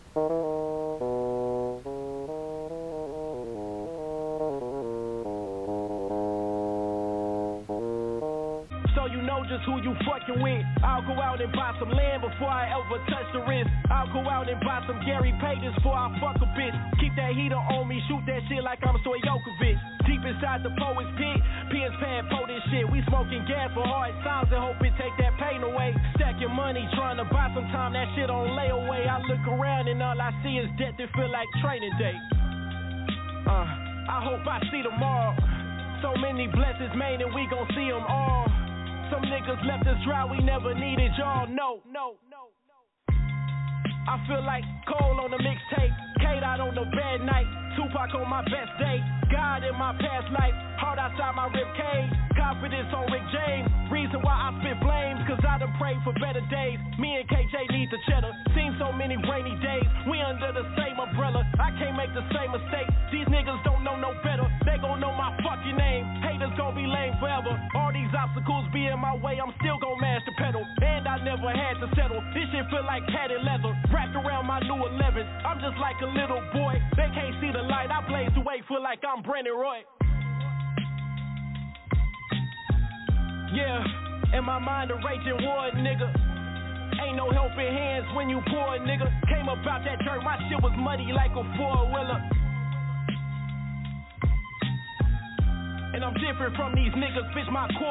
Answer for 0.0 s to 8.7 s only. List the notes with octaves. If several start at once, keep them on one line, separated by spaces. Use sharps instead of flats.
D#3
E3
D#3
B2
C#3
D#3
E3
D#3
C#3
D#3
B2
A#2
G#2
E3
D#3
D#3
C#3
B2
C#3
A#2
G#2
G2
G#2
G#2
G2
G#2
G#2
A#2
D#3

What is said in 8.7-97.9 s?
So you know just who you fucking with. I'll go out and buy some land before I ever touch the wrist. I'll go out and buy some Gary Paytons before I fuck a bitch. Keep that heater on me, shoot that shit like I'm Stojakovic. Deep inside the poet's pit, pins pad po this shit. We smoking gas for hard times and hope it take that pain away. Stack your money, trying to buy some time, that shit on layaway. I look around and all I see is death that feel like training day. Uh, I hope I see them all. So many blessings made and we gon' see them all. Some niggas left us dry, we never needed y'all. No, no, no, no. I feel like Cole on the mixtape, Kate out on the bad night, Tupac on my best day, God in my past life, heart outside my rib cage, confidence on Rick James. Reason why I spit flames, cause I done prayed for better days. Me and KJ need the cheddar, seen so many rainy days. We under the same umbrella, I can't make the same mistake. These niggas don't know no better, they gon' know my fucking name. Haters gon' be lame forever. All these obstacles be in my way, I'm still gon' mash the pedal. And I never had to settle. This shit feel like padded leather, wrapped around my new 11s. I'm just like a little boy, they can't see the light. I blaze the way, feel like I'm Brandon Roy. Yeah, in my mind a raging war, nigga. Ain't no helping hands when you poor, nigga. Came about that dirt, my shit was muddy like a four-wheeler. And I'm different from these niggas, bitch, my